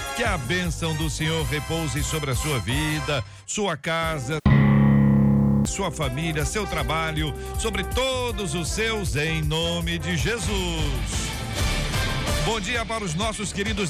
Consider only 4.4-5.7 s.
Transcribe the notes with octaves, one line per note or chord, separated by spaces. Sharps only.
C#2 G#2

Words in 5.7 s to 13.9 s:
sua família, seu trabalho, sobre todos os seus, em nome de Jesus. Bom dia para os nossos queridos